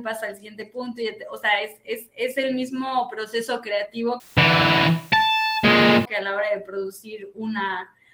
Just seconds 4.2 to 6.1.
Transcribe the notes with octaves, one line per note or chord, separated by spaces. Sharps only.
D3 E3
A5
A#2 G#3